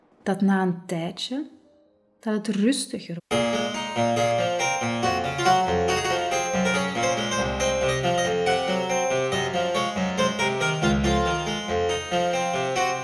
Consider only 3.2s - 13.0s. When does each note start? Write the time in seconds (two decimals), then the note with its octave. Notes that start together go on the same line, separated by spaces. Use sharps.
3.31 A#2 G#4
3.53 G#3
3.74 D#4
3.96 A#2
4.16 A#2 G#4
4.38 F3
4.59 C4 A#4
4.81 A#2
5.03 F2 F#4
5.24 C#3
5.39 F4
5.45 F#3 F#4
5.67 F2
5.88 D#4 F#4
5.96 G#4
6.05 F#4
6.10 F3
6.31 C4 G#4
6.54 F#2
6.65 A#4
6.74 C#4 G#4
6.95 A#2
7.03 C5
7.17 G#3
7.31 C5
7.39 C2
7.60 C4 D#5
7.82 C3
7.89 D#5
8.04 F3
8.18 D#5
8.25 F2
8.46 C3 F#5
8.68 F#3
8.90 C4
9.11 C3
9.32 F#2 D#5
9.54 F3
9.75 G#3 C#5
9.96 F#2
10.18 G#3 C5
10.39 C3 A#4
10.60 D#3 A#4
10.82 C#2 F4
11.04 F2 F4
11.26 D#3
11.47 G#3
11.69 F2
11.89 D#4
12.12 F3
12.33 C4
12.54 C3
12.76 C4 F#4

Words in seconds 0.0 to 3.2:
dat na een tijdje dat het rustiger